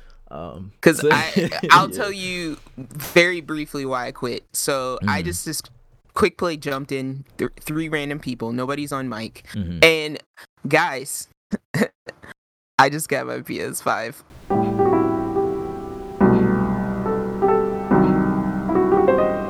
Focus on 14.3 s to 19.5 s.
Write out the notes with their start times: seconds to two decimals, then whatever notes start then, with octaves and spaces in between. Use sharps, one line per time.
14.50 A2 G3 G4
14.79 G4
14.85 F#4
14.93 E4
15.36 G4
16.21 C2 B2 F#3 A3
17.06 A4
17.42 G4
17.48 A4
17.91 C2 C3 D#3 F#3
18.69 E4
18.75 F#4
18.92 G4
18.97 F#4
19.08 C5
19.18 D#5